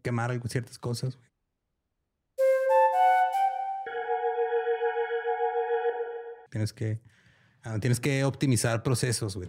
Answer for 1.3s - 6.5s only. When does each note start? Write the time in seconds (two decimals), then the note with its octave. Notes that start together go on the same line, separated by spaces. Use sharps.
2.39 C5
2.69 A5
2.92 F#5
3.33 G5
3.86 A#4 F#5 G#5